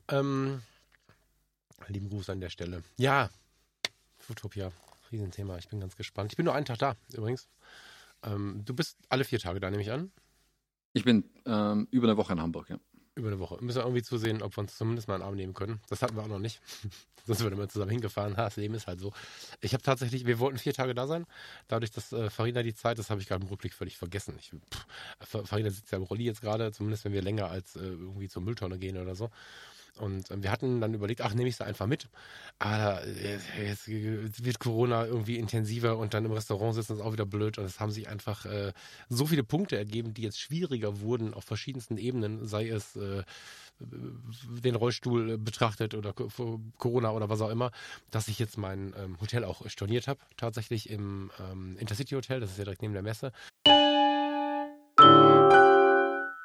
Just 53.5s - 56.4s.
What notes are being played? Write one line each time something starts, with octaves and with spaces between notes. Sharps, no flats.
D4 G#5 F#7
A2 D3 C#4 F4 G4 E6 G7
G5 F#6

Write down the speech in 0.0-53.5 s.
Ähm, lieben Gruß an der Stelle. Ja, Fotopia. Riesenthema. Ich bin ganz gespannt. Ich bin nur einen Tag da, übrigens. Ähm, du bist alle vier Tage da, nehme ich an. Ich bin ähm, über eine Woche in Hamburg, ja. Über eine Woche. Müssen wir irgendwie zusehen, ob wir uns zumindest mal einen Arm nehmen können. Das hatten wir auch noch nicht. Sonst würden wir zusammen hingefahren. Ha, das Leben ist halt so. Ich habe tatsächlich, wir wollten vier Tage da sein. Dadurch, dass äh, Farina die Zeit, das habe ich gerade im Rückblick völlig vergessen. Ich, pff, Farina sitzt ja im Rolli jetzt gerade, zumindest wenn wir länger als äh, irgendwie zur Mülltonne gehen oder so. Und ähm, wir hatten dann überlegt, ach, nehme ich sie einfach mit. Aber äh, jetzt wird Corona irgendwie intensiver und dann im Restaurant sitzen ist auch wieder blöd. Und es haben sich einfach äh, so viele Punkte ergeben, die jetzt schwieriger wurden auf verschiedensten Ebenen, sei es äh, den Rollstuhl betrachtet oder Corona oder was auch immer, dass ich jetzt mein ähm, Hotel auch storniert habe. Tatsächlich im ähm, Intercity Hotel, das ist ja direkt neben der Messe.